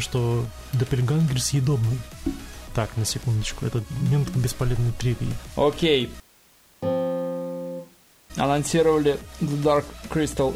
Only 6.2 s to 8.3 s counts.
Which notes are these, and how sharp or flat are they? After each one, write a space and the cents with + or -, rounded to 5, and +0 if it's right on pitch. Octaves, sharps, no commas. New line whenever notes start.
F3 +0 C4 +0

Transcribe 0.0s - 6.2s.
что Доппельгангер съедобный. Так, на секундочку, это минутка бесполезной тривии. Окей,